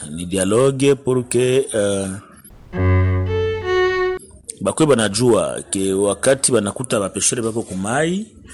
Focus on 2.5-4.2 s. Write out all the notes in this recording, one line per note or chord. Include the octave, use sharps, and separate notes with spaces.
F#2
A4
F#4